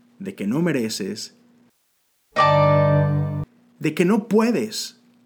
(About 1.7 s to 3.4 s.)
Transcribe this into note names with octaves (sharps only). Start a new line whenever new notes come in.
G2 D3 D#4 D5 A5